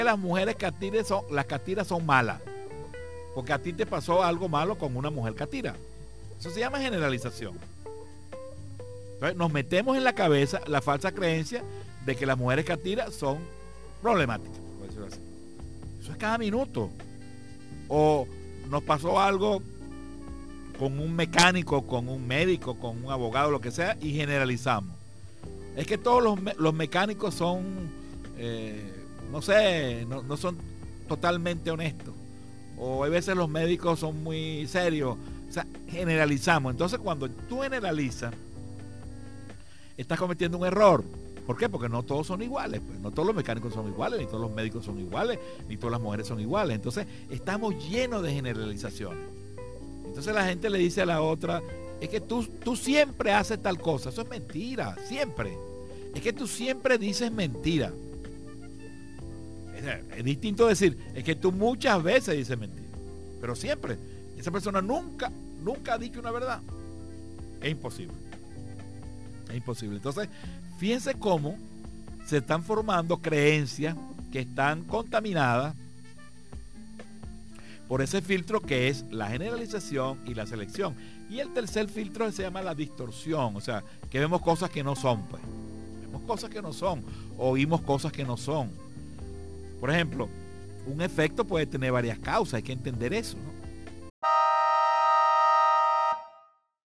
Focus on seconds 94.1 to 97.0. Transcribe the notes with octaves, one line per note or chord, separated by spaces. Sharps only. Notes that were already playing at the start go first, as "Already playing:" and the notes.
D#5 E5 G5 A#5 D#6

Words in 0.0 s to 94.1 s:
las mujeres catires son, las catiras son malas. Porque a ti te pasó algo malo con una mujer catira. Eso se llama generalización. Entonces nos metemos en la cabeza la falsa creencia de que las mujeres catiras son problemáticas, por decirlo así. Eso es cada minuto. O nos pasó algo con un mecánico, con un médico, con un abogado, lo que sea, y generalizamos. Es que todos los, mecánicos son, eh, no sé, no, son totalmente honestos. O hay veces los médicos son muy serios. O sea, generalizamos. Entonces cuando tú generalizas, estás cometiendo un error. ¿Por qué? Porque no todos son iguales. Pues. No todos los mecánicos son iguales, ni todos los médicos son iguales, ni todas las mujeres son iguales. Entonces, estamos llenos de generalizaciones. Entonces la gente le dice a la otra, es que tú, tú siempre haces tal cosa. Eso es mentira, siempre. Es que tú siempre dices mentira. Es, es distinto decir, es que tú muchas veces dices mentira. Pero siempre. Esa persona nunca, nunca ha dicho una verdad. Es imposible. Es imposible. Entonces, fíjense cómo se están formando creencias que están contaminadas por ese filtro que es la generalización y la selección. Y el tercer filtro se llama la distorsión, o sea, que vemos cosas que no son, pues. Vemos cosas que no son, oímos cosas que no son. Por ejemplo, un efecto puede tener varias causas, hay que entender eso,